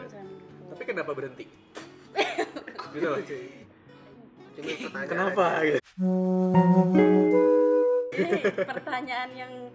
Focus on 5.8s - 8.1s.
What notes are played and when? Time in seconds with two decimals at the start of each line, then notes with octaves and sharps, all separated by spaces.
5.98 F#3
6.54 F3 A#5
6.95 D#4 G#4
7.32 B4